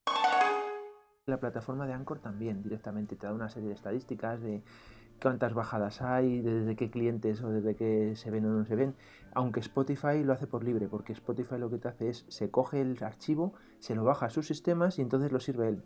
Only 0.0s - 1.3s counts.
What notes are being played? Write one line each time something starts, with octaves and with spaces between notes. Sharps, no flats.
C#6
A5
F#5
C#5
G#4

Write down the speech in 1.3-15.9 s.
la plataforma de Anchor también directamente te da una serie de estadísticas de cuántas bajadas hay, desde qué clientes o desde qué se ven o no se ven, aunque Spotify lo hace por libre, porque Spotify lo que te hace es, se coge el archivo, se lo baja a sus sistemas y entonces lo sirve él.